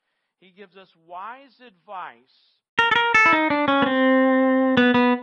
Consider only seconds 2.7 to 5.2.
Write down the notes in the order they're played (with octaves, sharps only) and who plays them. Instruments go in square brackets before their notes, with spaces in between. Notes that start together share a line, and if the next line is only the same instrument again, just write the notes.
[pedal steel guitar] A#4
A4
A#4
A4
E4
D#4
D4
C#4
B3
C4
B3
B3